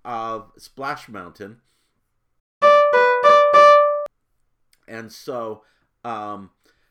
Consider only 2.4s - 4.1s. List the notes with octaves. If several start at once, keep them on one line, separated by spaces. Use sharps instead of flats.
D5
B4
D5
D5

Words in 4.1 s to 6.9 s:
and so um,